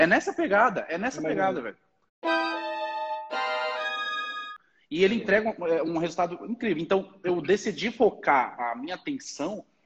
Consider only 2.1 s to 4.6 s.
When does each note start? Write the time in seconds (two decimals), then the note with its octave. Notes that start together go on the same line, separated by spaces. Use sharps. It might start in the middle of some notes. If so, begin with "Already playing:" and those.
2.24 E4 E5 G5 D#6 G6
2.53 D#5 A5
3.31 B4 D#5 G5 A5 C6 F6
3.78 D#6 G#6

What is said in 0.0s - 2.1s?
É nessa pegada, é nessa pegada, velho.